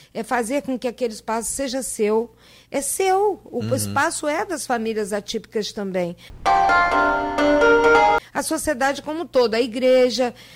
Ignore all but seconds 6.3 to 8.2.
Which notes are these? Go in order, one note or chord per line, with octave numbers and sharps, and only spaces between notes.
F3 G4
F4
C3 D4
C3 D4
A#4
D#3 A#4
G#4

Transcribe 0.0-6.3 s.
é fazer com que aquele espaço seja seu. É seu. O uhum. espaço é das famílias atípicas também.